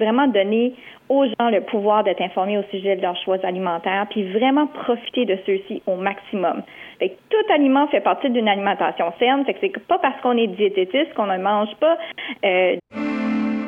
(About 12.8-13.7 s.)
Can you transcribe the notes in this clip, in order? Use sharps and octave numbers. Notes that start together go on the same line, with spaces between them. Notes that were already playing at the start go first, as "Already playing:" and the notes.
A3 C4 D4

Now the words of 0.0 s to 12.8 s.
vraiment de donner aux gens le pouvoir d'être informés au sujet de leurs choix alimentaires, puis vraiment profiter de ceux-ci au maximum. Fait que tout aliment fait partie d'une alimentation saine. Fait que c'est pas parce qu'on est diététiste qu'on ne mange pas euh,